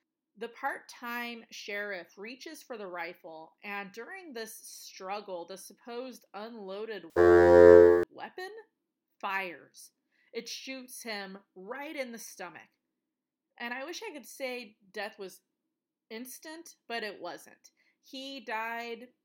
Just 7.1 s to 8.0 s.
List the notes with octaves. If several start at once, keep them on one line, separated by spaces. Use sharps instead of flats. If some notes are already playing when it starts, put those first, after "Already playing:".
F2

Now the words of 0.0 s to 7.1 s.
The part time sheriff reaches for the rifle, and during this struggle, the supposed unloaded